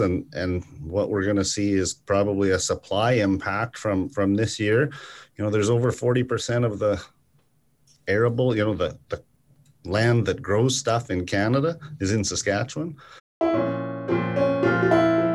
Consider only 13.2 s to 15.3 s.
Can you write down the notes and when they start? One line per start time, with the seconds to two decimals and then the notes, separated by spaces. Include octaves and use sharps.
13.41 E4
13.53 A#2 F3 C#4
14.08 A#2 F3 C4
14.36 C#4
14.63 A#2 F3 F4
14.82 F4
14.91 E4
15.18 F3